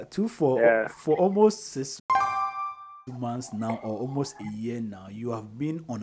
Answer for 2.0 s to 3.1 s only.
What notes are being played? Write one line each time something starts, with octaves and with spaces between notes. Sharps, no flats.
C6
G5
D6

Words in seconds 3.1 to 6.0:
months now, or almost a year now, you have been on